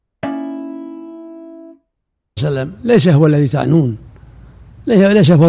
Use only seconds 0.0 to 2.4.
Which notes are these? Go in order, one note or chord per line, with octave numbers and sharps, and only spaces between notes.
A#3 C#4 D#4 E4 D5 E5